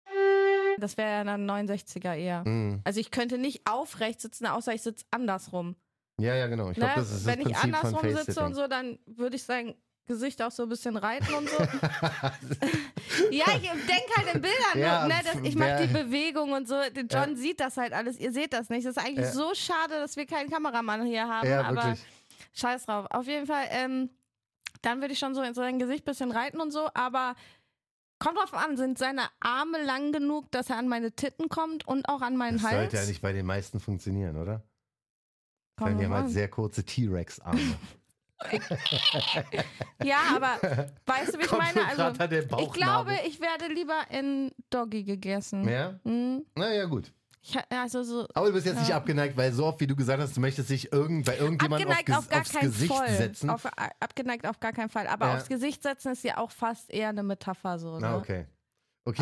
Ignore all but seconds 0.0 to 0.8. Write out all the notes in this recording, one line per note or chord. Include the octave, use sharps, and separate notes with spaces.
G4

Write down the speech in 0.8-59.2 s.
das wäre ja dann 69er eher. Mhm. Also ich könnte nicht aufrecht sitzen, außer ich sitze andersrum. Ja, ja, genau. Ich glaube, Ne? das ist Wenn das ich Prinzip von andersrum sitze und so, dann würde ich sein Gesicht auch so ein bisschen reiten und so. ja, ich denke halt in Bildern. Ja, ne, dass ich mache die Bewegung und so. John sieht das halt alles. Ihr seht das nicht. Das ist eigentlich Ja. so schade, dass wir keinen Kameramann hier haben. Ja, aber wirklich. scheiß drauf. Auf jeden Fall, ähm, dann würde ich schon so in sein Gesicht bisschen reiten und so, aber kommt drauf an, sind seine Arme lang genug, dass er an meine Titten kommt und auch an meinen Das Hals? sollte ja nicht bei den meisten funktionieren, oder? Kommt Weil die haben halt sehr kurze T-Rex-Arme. Ja, aber weißt du, wie ich Kommt meine? Also, ich glaube, ich werde lieber in Doggy gegessen. Ja? Hm? Naja, gut. Ich, also so Aber du bist jetzt Ja. nicht abgeneigt, weil so oft wie du gesagt hast, du möchtest dich irgend, bei irgendjemandem auf, auf aufs Gesicht Fall. setzen. Auf, abgeneigt auf gar keinen Fall. Aber Ja. aufs Gesicht setzen ist ja auch fast eher eine Metapher so. Ne? okay. Okay,